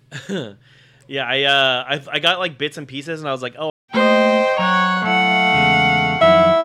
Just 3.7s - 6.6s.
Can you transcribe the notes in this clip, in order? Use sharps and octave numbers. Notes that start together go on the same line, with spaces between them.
A3 A#3 G4 C5 D#5 G5
F#3 C5 C#5 F#5 A#5
F#3 A3 E4 F5 F#5
E2 C#3 G#3
F2 D#3 F#3 E4 E5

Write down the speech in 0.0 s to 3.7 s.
Yeah, I uh, I, I got like bits and pieces, and I was like, oh,